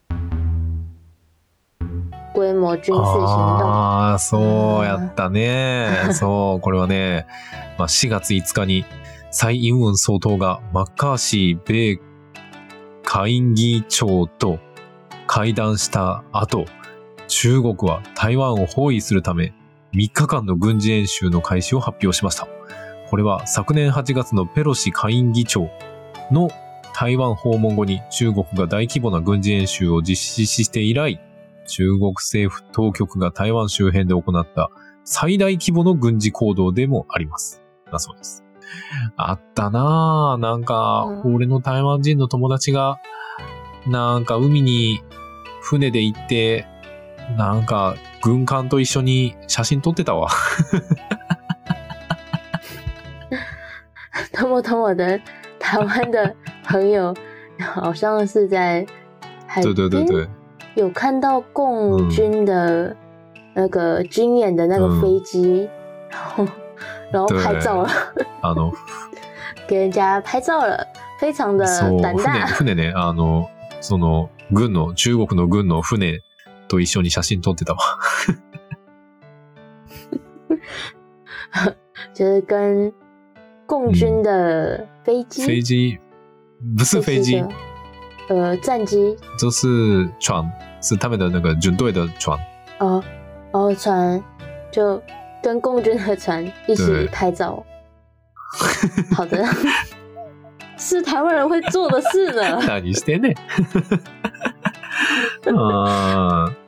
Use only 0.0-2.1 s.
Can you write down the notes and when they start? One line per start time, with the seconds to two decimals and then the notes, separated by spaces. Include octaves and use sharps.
0.10 F2
0.31 E2
1.81 F2